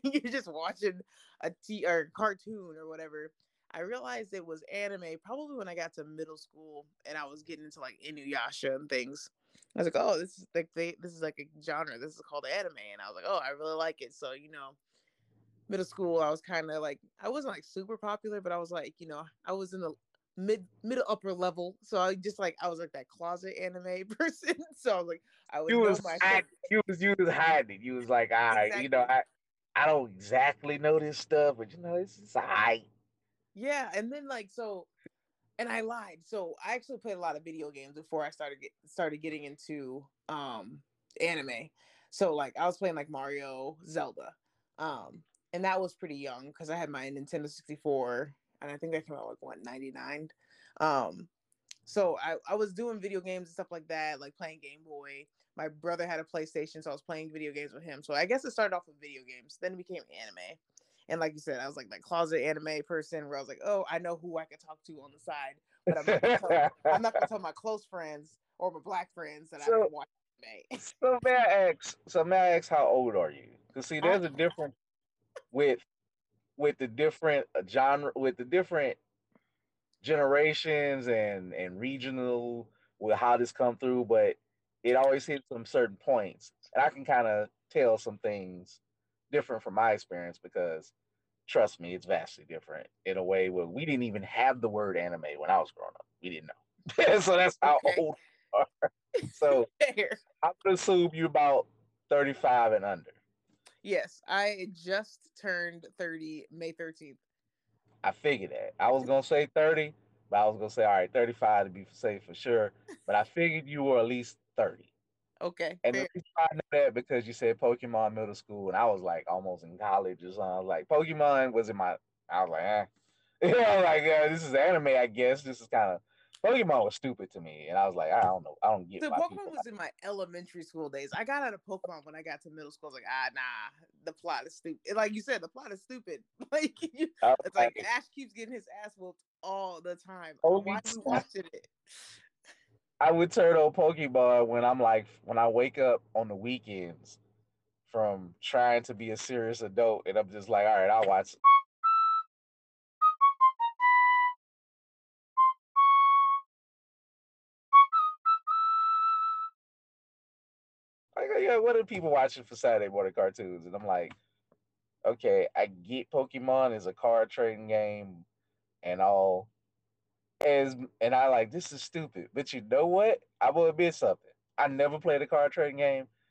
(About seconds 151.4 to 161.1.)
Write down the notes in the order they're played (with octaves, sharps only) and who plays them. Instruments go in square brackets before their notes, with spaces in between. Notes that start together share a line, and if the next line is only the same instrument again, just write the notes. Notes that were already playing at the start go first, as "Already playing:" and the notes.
[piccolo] C#6
E6
D#6
C#6
C6
A#5
B5
C6
C#6
C#6
E6
D#6
E6
D#6
E6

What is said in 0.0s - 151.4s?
you're just watching a t or cartoon or whatever. I realized it was anime probably when I got to middle school and I was getting into like Inuyasha and things. I was like, oh, this is like they, this is like a genre. This is called anime, and I was like, oh, I really like it. So you know, middle school, I was kind of like I wasn't like super popular, but I was like, you know, I was in the mid middle upper level. So I just like I was like that closet anime person. so I was like I was you was hiding, you was you was hiding. You was like, all right, exactly. you know, I I don't exactly know this stuff, but you know, this is I. Yeah, and then like so and I lied. So I actually played a lot of video games before I started get, started getting into um anime. So like I was playing like Mario, Zelda. Um and that was pretty young because I had my Nintendo 64 and I think that came out like what 99. Um so I, I was doing video games and stuff like that, like playing Game Boy. My brother had a PlayStation, so I was playing video games with him. So I guess it started off with video games, then it became anime. And like you said, I was like that closet anime person where I was like, oh, I know who I can talk to on the side, but I'm not gonna tell, I'm not gonna tell my close friends or my black friends that so, I watch anime. so may I ask? So may I ask how old are you? Because see, there's a difference with with the different genre with the different generations and and regional with how this come through, but it always hits some certain points, and I can kind of tell some things different from my experience because trust me, it's vastly different in a way where we didn't even have the word anime when I was growing up. We didn't know. so that's how okay. old So I would assume you're about 35 and under. Yes, I just turned 30 May 13th. I figured that. I was gonna say 30, but I was gonna say all right, 35 to be safe for sure. But I figured you were at least 30. Okay. And reason I know that because you said Pokemon middle school, and I was like almost in college or something. I was like, Pokemon was in my. I was like, eh. You know, like uh, this is anime. I guess this is kind of Pokemon was stupid to me, and I was like, I don't know, I don't get. The Pokemon was in my elementary school days. I got out of Pokemon when I got to middle school. I was like, ah, nah, the plot is stupid. Like you said, the plot is stupid. Like you, it's like Ash keeps getting his ass whooped all the time. Why are we watching it? I would turn on Pokemon when I'm like when I wake up on the weekends from trying to be a serious adult, and I'm just like, all right, I'll watch.